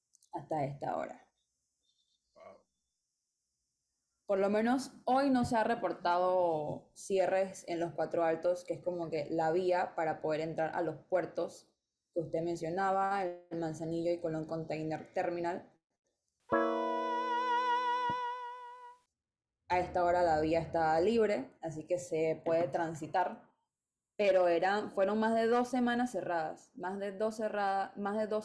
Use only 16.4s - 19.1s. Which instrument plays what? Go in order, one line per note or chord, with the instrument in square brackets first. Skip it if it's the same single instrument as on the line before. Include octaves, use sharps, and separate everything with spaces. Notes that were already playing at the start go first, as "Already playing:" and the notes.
[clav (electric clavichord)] A#3 E4 C#5 [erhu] B4